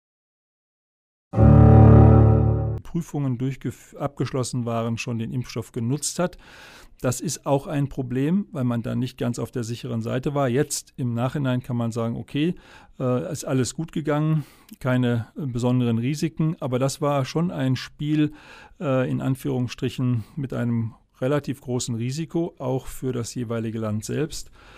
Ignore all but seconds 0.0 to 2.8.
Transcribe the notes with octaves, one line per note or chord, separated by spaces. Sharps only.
D2 A2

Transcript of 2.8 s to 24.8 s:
Prüfungen abgeschlossen waren, schon den Impfstoff genutzt hat. Das ist auch ein Problem, weil man da nicht ganz auf der sicheren Seite war. Jetzt im Nachhinein kann man sagen, okay, äh, ist alles gut gegangen, keine äh, besonderen Risiken, aber das war schon ein Spiel äh, in Anführungsstrichen mit einem relativ großen Risiko, auch für das jeweilige Land selbst.